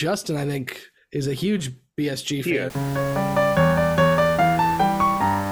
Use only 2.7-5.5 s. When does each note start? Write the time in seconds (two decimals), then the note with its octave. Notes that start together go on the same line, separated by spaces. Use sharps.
2.75 C#3
2.96 C#5
3.16 G3 D5
3.36 D5
3.57 E2 C#5
3.77 D5
3.98 E2 C#5
4.18 D5
4.38 E3 F5
4.59 A5
4.79 G3 G5
5.00 C#6
5.20 G2 A#5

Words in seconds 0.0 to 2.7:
Justin, I think, is a huge BSG He fan.